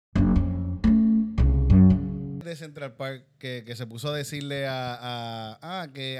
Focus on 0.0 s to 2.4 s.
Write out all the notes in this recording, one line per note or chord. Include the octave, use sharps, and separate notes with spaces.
F#1 D4
F2 C#4
A3 C#4
C2 C#3
F#2
C#3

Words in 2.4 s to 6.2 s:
de Central Park que, que se puso a decirle a, a- ah, que